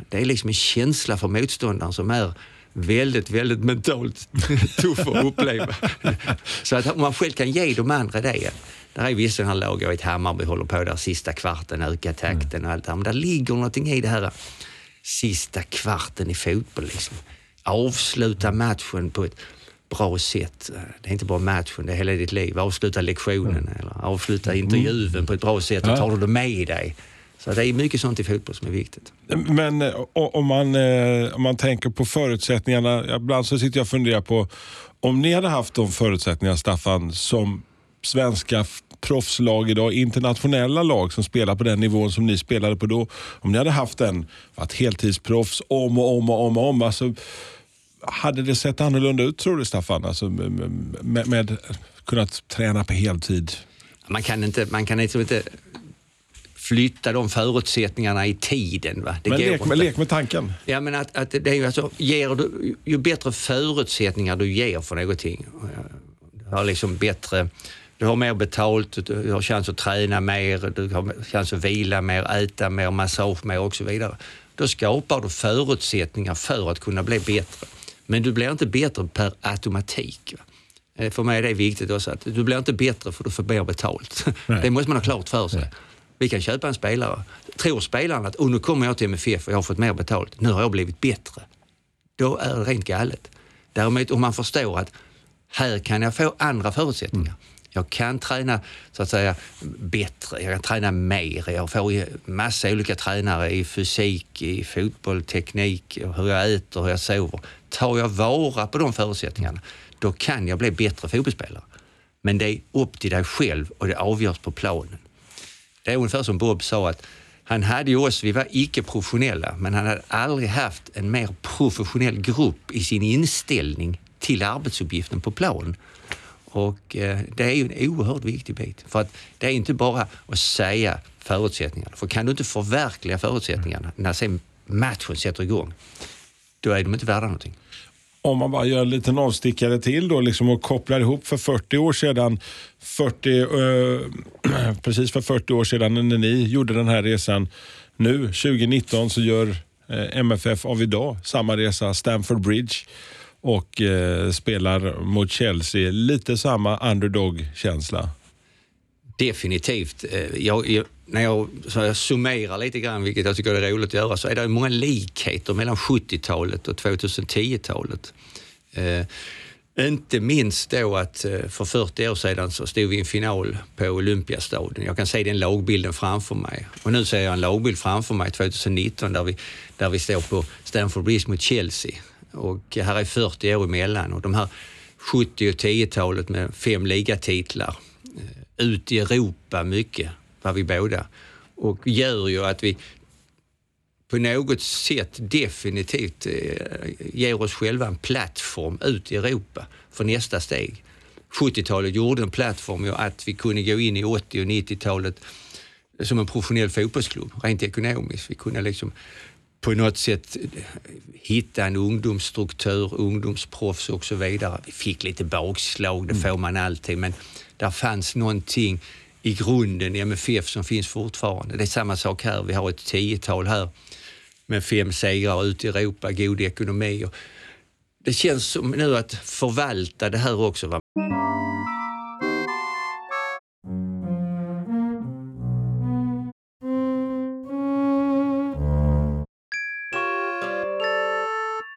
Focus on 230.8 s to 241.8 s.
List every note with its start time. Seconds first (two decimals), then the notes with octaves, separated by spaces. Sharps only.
230.96 G3 D#4 D#7 E7
231.10 G2 A#3 C#4 E5 B5
231.66 D6 E6
232.21 D#3 B3 F#4 G4 C5
232.47 A5 B5 C6 D6 A6
233.11 C#5 D6 E6
233.65 F#2
234.05 F3
234.70 A#3
235.04 C3
235.39 B1
235.82 B3
236.64 C4
237.47 C#4
238.58 D2
239.52 G#6 D7
239.93 F4 G4 A#4 C#5 C#6 E7
240.42 G3 C5 D5
240.80 A4 A6 F7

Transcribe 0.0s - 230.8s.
Det är liksom en känsla för motståndaren som är väldigt, väldigt mentalt tuff att uppleva. Så att man själv kan ge de andra det. Där är vissa här lag, i Hammarby håller på där sista kvarten, öka takten och allt det här. Men där ligger någonting i det här sista kvarten i fotboll. Liksom. Avsluta matchen på ett bra sätt. Det är inte bara matchen, det är hela ditt liv. Avsluta lektionen mm. eller avsluta intervjun på ett bra sätt och tar du det med dig. Så det är mycket sånt i fotboll som är viktigt. Men eh, om man, eh, om man tänker på förutsättningarna. Ibland så sitter jag och funderar på om ni hade haft de förutsättningarna, Staffan, som svenska proffslag idag, internationella lag som spelar på den nivån som ni spelade på då. Om ni hade haft den, varit heltidsproffs om och om och om och om. Alltså, hade det sett annorlunda ut tror du Staffan? Alltså, med, med kunnat träna på heltid? Man kan inte, man kan liksom inte flytta de förutsättningarna i tiden. Va? Det men lek med, lek med tanken. Ja, men att, att det är ju alltså, ger du, ju bättre förutsättningar du ger för någonting, du har liksom bättre du har mer betalt, du har chans att träna mer, du har chans att vila mer, äta mer, massage mer och så vidare. Då skapar du förutsättningar för att kunna bli bättre. Men du blir inte bättre per automatik. Va? Eh, för mig är det viktigt också att du blir inte bättre för att du får mer betalt. Nej. Det måste man ha klart för sig. Nej. Vi kan köpa en spelare. Tror spelaren att oh, nu kommer jag till MFF och jag har fått mer betalt, nu har jag blivit bättre. Då är det rent galet. Däremot om man förstår att här kan jag få andra förutsättningar. Mm. Jag kan träna så att säga bättre, jag kan träna mer. Jag får massa olika tränare i fysik, i fotboll, teknik, hur jag äter, hur jag sover. Tar jag vara på de förutsättningarna, då kan jag bli bättre fotbollsspelare. Men det är upp till dig själv och det avgörs på planen. Det är ungefär som Bob sa att han hade ju oss, vi var icke-professionella, men han hade aldrig haft en mer professionell grupp i sin inställning till arbetsuppgiften på plan. Och eh, det är ju en oerhört viktig bit. För att det är inte bara att säga förutsättningarna. För kan du inte förverkliga förutsättningarna när sen matchen sätter igång, då är de inte värda någonting om man bara gör en liten avstickare till då liksom och kopplar ihop för 40 år sedan, 40, eh, precis för 40 år sedan när ni gjorde den här resan. Nu 2019 så gör Eh, MFF av idag, samma resa, Stamford Bridge och eh, spelar mot Chelsea. Lite samma underdog-känsla. Definitivt. Eh, jag, jag, när jag, så jag summerar lite grann, vilket jag tycker är roligt att göra, så är det många likheter mellan 70-talet och 2010-talet. Eh, inte minst då att eh, för 40 år sedan så stod vi i en final på Olympiastadion. Jag kan se den lagbilden framför mig. Och nu ser jag en lagbild framför mig 2019 där vi, där vi står på Stamford Bridge mot Chelsea. Och här är 40 år emellan och de här 70 och 10-talet med fem ligatitlar eh, ut i Europa mycket, var vi båda. Och gör ju att vi på något sätt definitivt eh, ger oss själva en plattform ut i Europa för nästa steg. 70-talet gjorde en plattform att vi kunde gå in i 80 och 90-talet som en professionell fotbollsklubb, rent ekonomiskt. Vi kunde liksom på något sätt hitta en ungdomsstruktur, ungdomsproffs och så vidare. Vi fick lite bakslag, det får man alltid, men där fanns någonting i grunden i MFF som finns fortfarande. Det är samma sak här, vi har ett tiotal här med fem segrar ute i Europa, god ekonomi. Och det känns som nu att förvalta det här också, va?